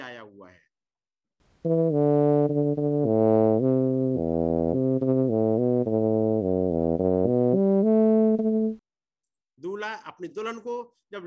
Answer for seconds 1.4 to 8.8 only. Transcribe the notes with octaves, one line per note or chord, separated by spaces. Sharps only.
E3
D3
D3
D3
A2
C3
E2
C3
C3
A2
B2
A2
F#2
E2
F#2
B2
G3
A3
A3